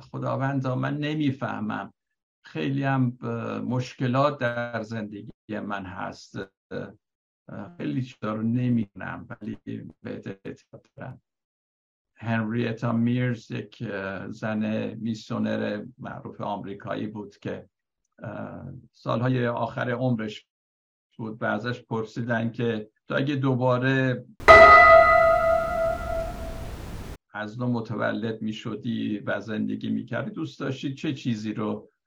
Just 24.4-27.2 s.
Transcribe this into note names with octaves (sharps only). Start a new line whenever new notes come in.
E5 F5 D#6 B6